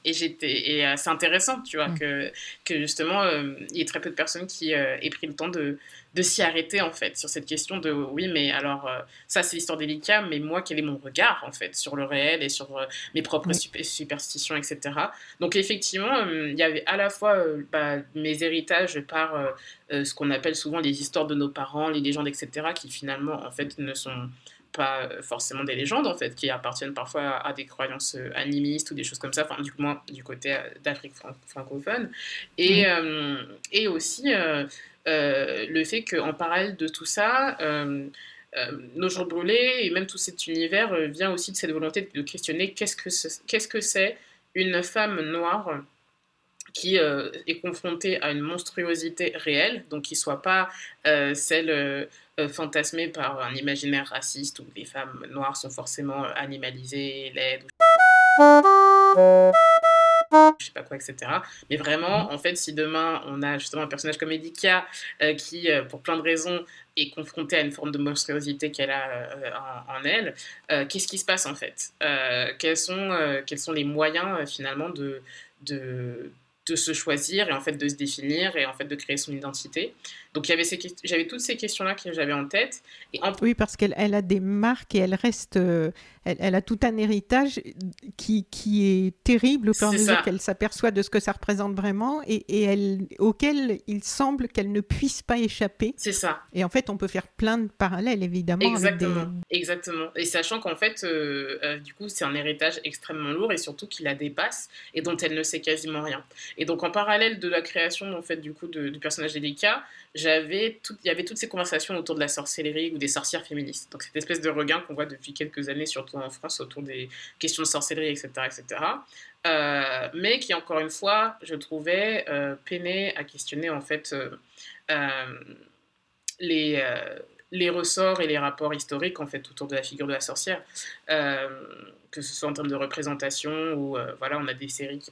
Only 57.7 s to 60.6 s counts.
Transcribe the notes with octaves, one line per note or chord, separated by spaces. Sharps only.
E5
F#5
D4
G4
F#3
E5
E5
D#4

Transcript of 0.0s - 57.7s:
Et et euh, c'est intéressant, tu vois, mm. que, que justement, euh, il y ait très peu de personnes qui aient pris le temps de, de s'y arrêter en fait sur cette question de oui, mais alors ça c'est l'histoire d'Elika, mais moi quel est mon regard en fait sur le réel et sur mes propres superstitions, etc. Donc effectivement, il y avait à la fois bah, mes héritages par ce qu'on appelle souvent les histoires de nos parents, les légendes, etc., qui finalement en fait ne sont pas forcément des légendes en fait, qui appartiennent parfois à des croyances euh, animistes ou des choses comme ça, enfin du moins du côté euh, d'Afrique francophone. Et, euh, et aussi le fait qu'en parallèle de tout ça, nos jours brûlés et même tout cet univers vient aussi de cette volonté de questionner qu'est-ce que qu'est-ce que c'est une femme noire qui est confrontée à une monstruosité réelle, donc qui soit pas celle euh, fantasmé par un imaginaire raciste où les femmes noires sont forcément animalisées, laides ou